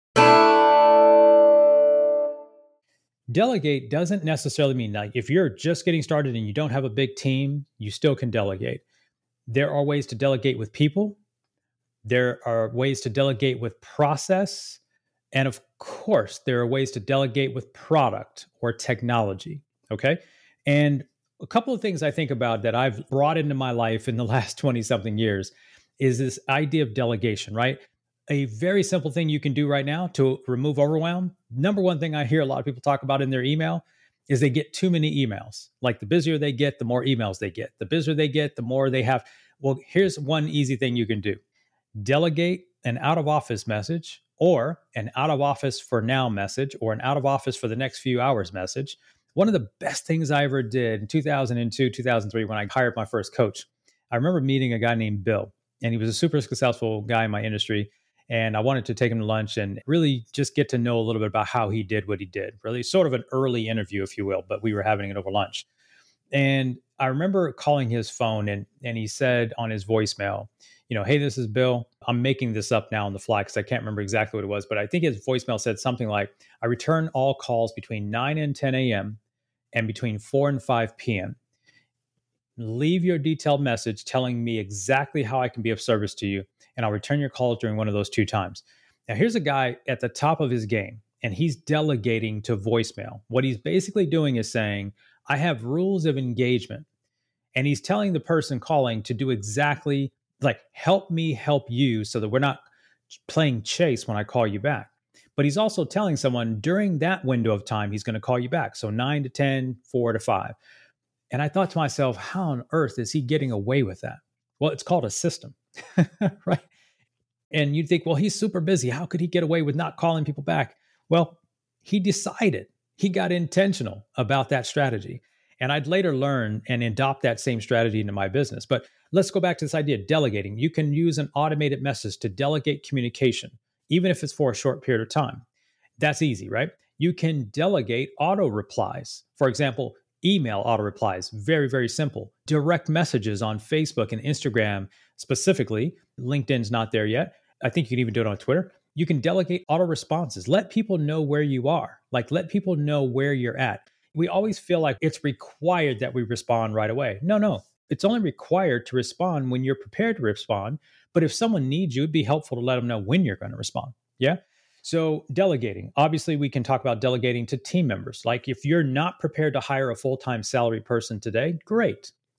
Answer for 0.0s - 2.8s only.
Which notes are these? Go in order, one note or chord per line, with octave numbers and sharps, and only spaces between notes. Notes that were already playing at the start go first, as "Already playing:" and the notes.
A3 D4 E4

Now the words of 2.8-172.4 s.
Delegate doesn't necessarily mean like if you're just getting started and you don't have a big team, you still can delegate. There are ways to delegate with people, there are ways to delegate with process, and of course, there are ways to delegate with product or technology. Okay. And a couple of things I think about that I've brought into my life in the last 20 something years is this idea of delegation, right? A very simple thing you can do right now to remove overwhelm. Number one thing I hear a lot of people talk about in their email is they get too many emails. Like the busier they get, the more emails they get. The busier they get, the more they have. Well, here's one easy thing you can do delegate an out of office message or an out of office for now message or an out of office for the next few hours message one of the best things I ever did in 2002, 2003, when I hired my first coach, I remember meeting a guy named Bill, and he was a super successful guy in my industry. And I wanted to take him to lunch and really just get to know a little bit about how he did what he did. Really, sort of an early interview, if you will, but we were having it over lunch. And I remember calling his phone, and and he said on his voicemail, you know, hey, this is Bill. I'm making this up now on the fly because I can't remember exactly what it was, but I think his voicemail said something like, I return all calls between 9 and 10 a.m and between 4 and 5 p.m. Leave your detailed message telling me exactly how I can be of service to you, and I'll return your call during one of those two times. Now, here's a guy at the top of his game. And he's delegating to voicemail. What he's basically doing is saying, I have rules of engagement. And he's telling the person calling to do exactly like, help me help you so that we're not playing chase when I call you back. But he's also telling someone during that window of time, he's going to call you back. So nine to 10, four to five. And I thought to myself, how on earth is he getting away with that? Well, it's called a system, right? And you'd think, well, he's super busy. How could he get away with not calling people back? Well, he decided, he got intentional about that strategy. And I'd later learn and adopt that same strategy into my business. But let's go back to this idea of delegating. You can use an automated message to delegate communication, even if it's for a short period of time. That's easy, right? You can delegate auto replies. For example, email auto replies, very, very simple. Direct messages on Facebook and Instagram specifically. LinkedIn's not there yet. I think you can even do it on Twitter. You can delegate auto responses. Let people know where you are. Like, let people know where you're at. We always feel like it's required that we respond right away. No, no. It's only required to respond when you're prepared to respond. But if someone needs you, it'd be helpful to let them know when you're going to respond. Yeah. So, delegating. Obviously, we can talk about delegating to team members. Like, if you're not prepared to hire a full time salary person today, great.